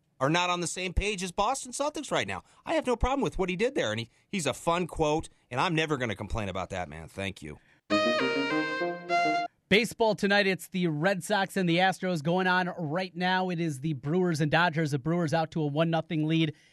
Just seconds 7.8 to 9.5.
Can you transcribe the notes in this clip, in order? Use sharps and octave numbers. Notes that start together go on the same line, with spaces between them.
G#2 D#5
A#2
C3 A#4
C#3
D#3 C5
F3
F3 F5
D#3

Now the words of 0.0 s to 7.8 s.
are not on the same page as Boston Celtics right now." I have no problem with what he did there, and he, he's a fun quote, and I'm never going to complain about that, man. Thank you.